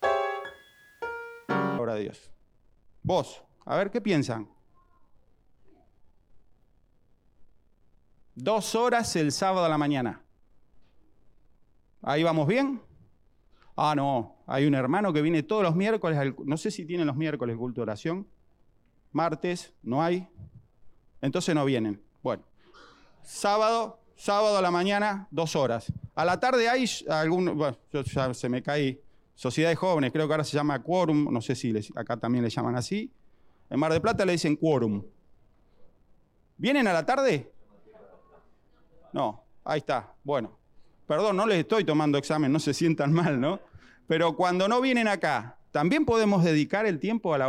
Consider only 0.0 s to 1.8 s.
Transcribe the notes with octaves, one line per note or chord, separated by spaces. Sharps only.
G4 G#4 C5 C#5 E5
G#6
A#4
C#3 F#3 G3 A#4 C#6